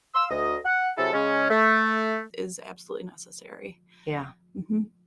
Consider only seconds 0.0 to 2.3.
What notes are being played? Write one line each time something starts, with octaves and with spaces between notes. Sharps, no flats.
F5 C6 E6
D2 D#5
F#5
C3 F#3 E4 G#4 A4
C#3 G#3 C#4
A3